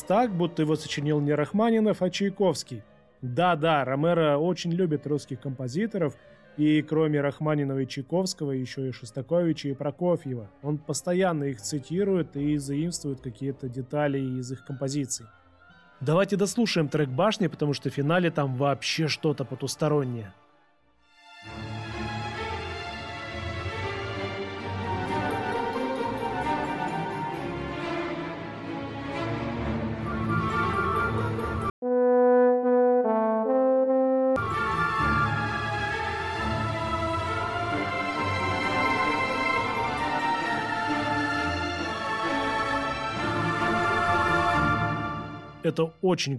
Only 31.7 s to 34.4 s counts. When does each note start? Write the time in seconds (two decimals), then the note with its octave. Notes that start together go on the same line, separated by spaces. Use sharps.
31.83 B3
32.64 B3
33.04 A3
33.46 C4
33.86 C4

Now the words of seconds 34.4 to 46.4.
Это очень